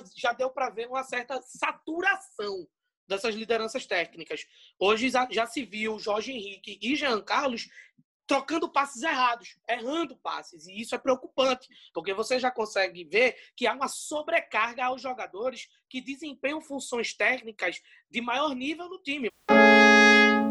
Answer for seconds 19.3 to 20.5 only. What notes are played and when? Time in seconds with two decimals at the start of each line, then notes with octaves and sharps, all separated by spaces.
19.49 A3 C#4 G#4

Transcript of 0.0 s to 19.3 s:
já deu para ver uma certa saturação dessas lideranças técnicas. Hoje já se viu Jorge Henrique e Jean Carlos trocando passes errados, errando passes. E isso é preocupante, porque você já consegue ver que há uma sobrecarga aos jogadores que desempenham funções técnicas de maior nível no time.